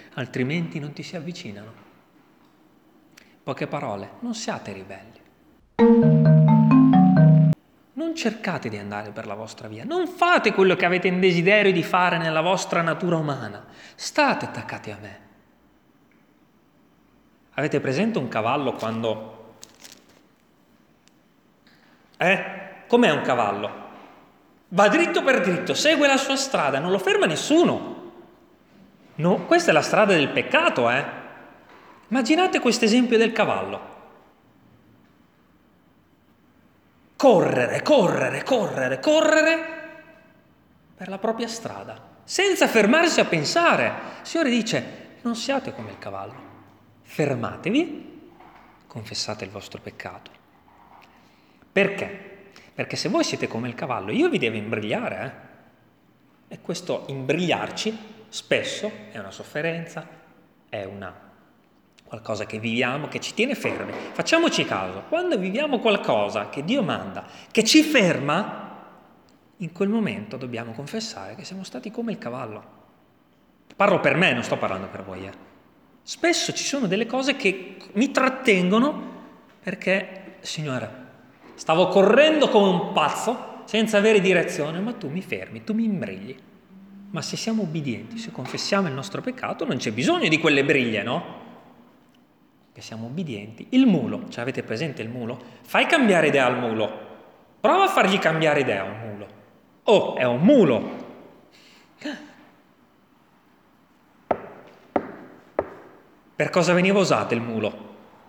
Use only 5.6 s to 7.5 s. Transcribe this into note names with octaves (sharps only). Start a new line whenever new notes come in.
A3 A#3 A#4
D#3
D#3
A3
C4
F#3
D#3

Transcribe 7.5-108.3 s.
Non cercate di andare per la vostra via, non fate quello che avete in desiderio di fare nella vostra natura umana, state attaccati a me. Avete presente un cavallo quando... Eh? Com'è un cavallo? Va dritto per dritto, segue la sua strada, non lo ferma nessuno. No, questa è la strada del peccato, eh? Immaginate questo esempio del cavallo. correre, correre, correre, correre per la propria strada, senza fermarsi a pensare. Il Signore dice, non siate come il cavallo, fermatevi, confessate il vostro peccato. Perché? Perché se voi siete come il cavallo, io vi devo imbrigliare. Eh? E questo imbrigliarci spesso è una sofferenza, è una qualcosa che viviamo, che ci tiene fermi. Facciamoci caso, quando viviamo qualcosa che Dio manda, che ci ferma, in quel momento dobbiamo confessare che siamo stati come il cavallo. Parlo per me, non sto parlando per voi. Eh. Spesso ci sono delle cose che mi trattengono perché, Signore, stavo correndo come un pazzo senza avere direzione, ma tu mi fermi, tu mi imbrigli. Ma se siamo ubbidienti, se confessiamo il nostro peccato, non c'è bisogno di quelle briglie, no? che siamo ubbidienti. Il mulo, cioè avete presente il mulo? Fai cambiare idea al mulo. Prova a fargli cambiare idea a un mulo. Oh, è un mulo. Per cosa veniva usato il mulo?